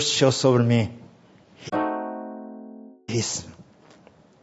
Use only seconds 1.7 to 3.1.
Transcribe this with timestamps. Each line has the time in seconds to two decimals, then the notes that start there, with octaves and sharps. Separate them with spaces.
1.72 A3 C4 D#4 F#4